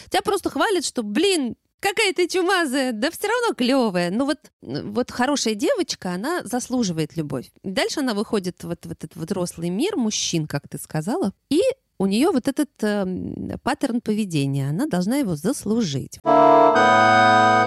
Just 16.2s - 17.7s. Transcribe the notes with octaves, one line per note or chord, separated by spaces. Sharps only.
D3 A#3 E4
A2 B3 F#5 D#6 G6